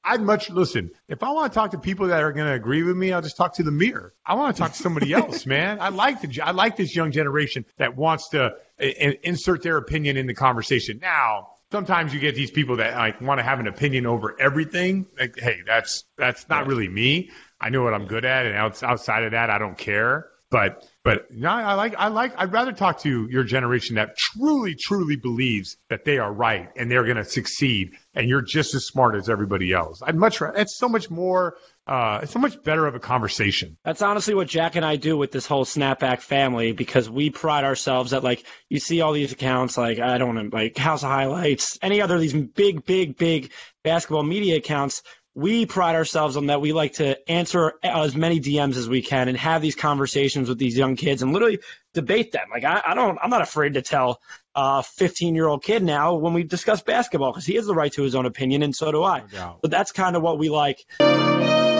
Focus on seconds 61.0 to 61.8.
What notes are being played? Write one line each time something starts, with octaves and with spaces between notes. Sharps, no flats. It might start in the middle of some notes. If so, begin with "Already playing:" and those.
Already playing: C#3 F3 A#3 D#4 D5
D#5